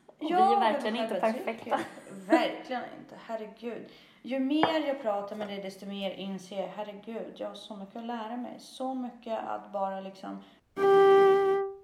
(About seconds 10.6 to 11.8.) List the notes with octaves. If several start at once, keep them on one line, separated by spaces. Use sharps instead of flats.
G4